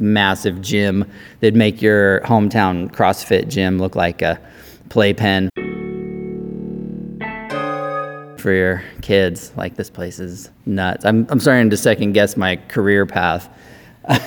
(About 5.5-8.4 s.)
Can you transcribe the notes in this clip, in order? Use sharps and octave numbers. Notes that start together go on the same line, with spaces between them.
D1 F#4 A4
A3 E5 A5
D3 C5 C#5 G5 C6 D#6 G#6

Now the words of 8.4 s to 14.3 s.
for your kids. Like this place is nuts. I'm I'm starting to second guess my career path. Should